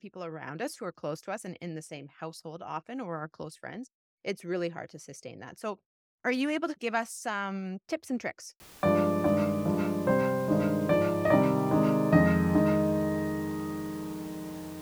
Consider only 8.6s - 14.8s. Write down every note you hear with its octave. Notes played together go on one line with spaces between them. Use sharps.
G2 F3 G#3 D5
G2 D#3 G#3 D5
G2 F3 G#3
C3 G3 C5
G2 D#3 G#3
G#2 F3 G#3 D5
D#5
C3 D#3 G3 D5
C3 D#3 G#3
F2 D#3 G#3 D#5
D#3 G#3